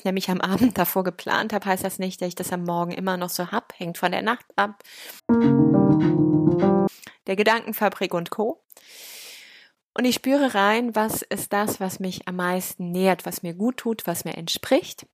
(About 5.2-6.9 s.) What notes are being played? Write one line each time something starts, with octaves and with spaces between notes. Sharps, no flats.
A#3
C#3
D#3
G3
D#3
F3
D#3
D#3
F3
G3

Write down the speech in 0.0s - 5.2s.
nämlich am Abend davor geplant habe, heißt das nicht, dass ich das am Morgen immer noch so hab, hängt von der Nacht ab,